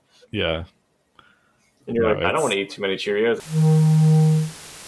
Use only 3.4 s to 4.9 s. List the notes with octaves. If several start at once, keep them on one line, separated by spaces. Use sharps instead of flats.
D#3